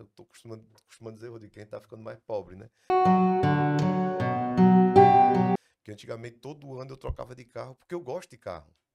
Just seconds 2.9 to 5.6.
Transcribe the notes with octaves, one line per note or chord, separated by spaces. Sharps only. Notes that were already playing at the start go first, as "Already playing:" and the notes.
Already playing: F#4
F#3
D3
F#3
B2
F#3
B2 G4
F#3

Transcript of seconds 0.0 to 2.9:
Eu tô costumando, costumando dizer, Rodrigo, que a gente tá ficando mais pobre, né?